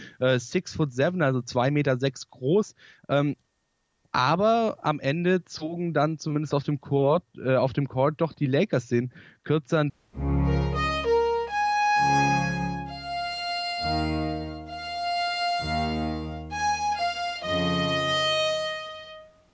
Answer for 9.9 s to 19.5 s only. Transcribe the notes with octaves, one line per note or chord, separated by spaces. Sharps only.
C#2 C#3 F3
A#4
D#5
A#4
G#5
C#2 C#3 F3
F5
D#2 D#3
F5
D#2 D#3
G#5
F5
F2 C#3 F3 D#5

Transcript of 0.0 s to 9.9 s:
äh, six foot seven, also zwei Meter sechs groß. Ähm, aber am Ende zogen dann zumindest auf dem Court, äh, auf dem Court doch die Lakers den Kürzern.